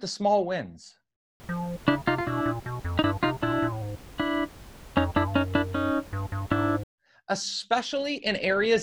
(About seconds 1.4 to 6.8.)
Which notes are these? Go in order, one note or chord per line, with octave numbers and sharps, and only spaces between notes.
F3
C#3 D4 E4
C3 D#4 F4
F4
B2 D4 E4
A#2
B2
F2
D#4
G2 D4 E4
C3 D#4 F4
A#2 D4 E4
B2
A#2
A2
G#2
D4 E4
F2 C#4 D#4
F#2 D4 E4
G2
F#2 C#4 D#4
D4 E4
C#4 D#4
G2
G2
G#2 D4 E4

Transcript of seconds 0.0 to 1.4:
the small wins,